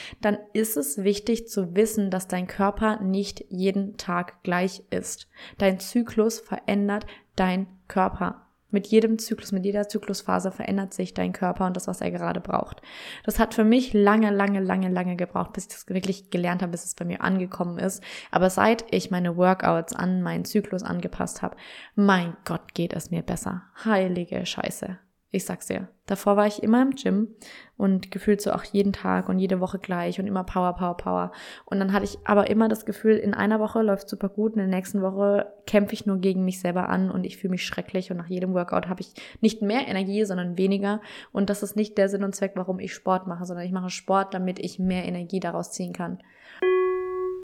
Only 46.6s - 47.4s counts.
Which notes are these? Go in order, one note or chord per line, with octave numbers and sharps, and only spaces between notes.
F#4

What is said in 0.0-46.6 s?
dann ist es wichtig zu wissen, dass dein Körper nicht jeden Tag gleich ist. Dein Zyklus verändert dein Körper. Mit jedem Zyklus, mit jeder Zyklusphase verändert sich dein Körper und das, was er gerade braucht. Das hat für mich lange, lange, lange, lange gebraucht, bis ich das wirklich gelernt habe, bis es bei mir angekommen ist. Aber seit ich meine Workouts an meinen Zyklus angepasst habe, mein Gott, geht es mir besser. Heilige Scheiße. Ich sag's dir. Davor war ich immer im Gym und gefühlt so auch jeden Tag und jede Woche gleich und immer Power, Power, Power. Und dann hatte ich aber immer das Gefühl, in einer Woche läuft super gut, in der nächsten Woche kämpfe ich nur gegen mich selber an und ich fühle mich schrecklich und nach jedem Workout habe ich nicht mehr Energie, sondern weniger. Und das ist nicht der Sinn und Zweck, warum ich Sport mache, sondern ich mache Sport, damit ich mehr Energie daraus ziehen kann.